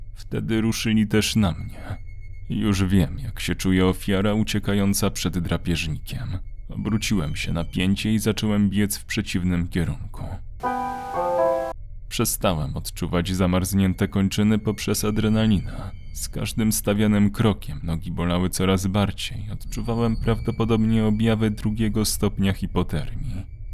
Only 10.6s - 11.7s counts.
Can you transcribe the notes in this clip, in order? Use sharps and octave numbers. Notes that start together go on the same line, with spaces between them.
B3 B4 G5 G#5
F3 C5 C#6
E4